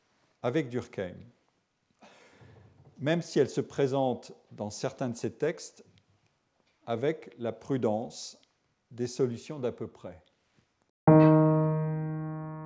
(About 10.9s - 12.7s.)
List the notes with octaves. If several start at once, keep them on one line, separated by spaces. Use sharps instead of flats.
D#3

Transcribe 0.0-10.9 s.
avec Durkheim même si elle se présente dans certains de ces textes avec la prudence des solutions d'à peu près.